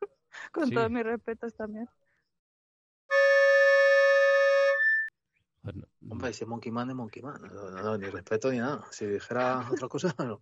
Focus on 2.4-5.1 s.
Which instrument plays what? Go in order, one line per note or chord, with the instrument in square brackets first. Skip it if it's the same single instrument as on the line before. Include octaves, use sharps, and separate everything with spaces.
[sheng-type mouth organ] C#5 C#6 D#6 [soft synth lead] A6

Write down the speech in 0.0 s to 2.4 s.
con Sí. todos mis respetos también.